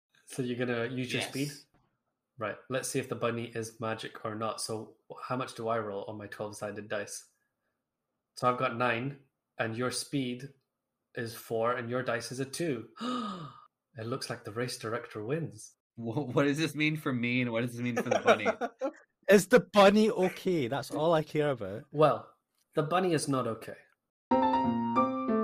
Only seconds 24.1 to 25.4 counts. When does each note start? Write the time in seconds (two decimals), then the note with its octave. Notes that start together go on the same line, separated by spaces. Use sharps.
24.31 C4 A#5
24.42 A5
24.53 A#5
24.64 A#2
24.96 C4 D6
25.28 A3